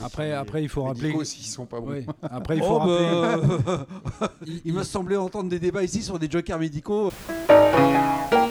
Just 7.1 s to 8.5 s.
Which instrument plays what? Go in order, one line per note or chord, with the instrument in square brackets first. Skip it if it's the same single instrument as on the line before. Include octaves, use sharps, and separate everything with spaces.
[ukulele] E4
[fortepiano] G#1 D#4 [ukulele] G#4 D5 D#5
[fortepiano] C#3 E3 [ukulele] C#5
[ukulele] D#4 G#5
[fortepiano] A#3 A#4 [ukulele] E4 G5